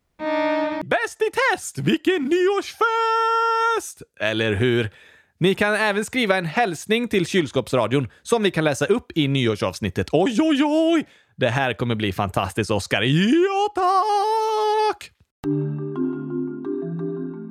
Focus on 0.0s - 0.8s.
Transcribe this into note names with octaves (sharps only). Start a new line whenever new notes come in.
D4 D#4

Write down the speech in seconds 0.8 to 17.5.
bäst i test! Vilken nyårsfest! Eller hur? Ni kan även skriva en hälsning till kylskåpsradion som vi kan läsa upp i nyårsavsnittet. Oj, oj, oj! Det här kommer bli fantastiskt, Oskar. Ja, tack!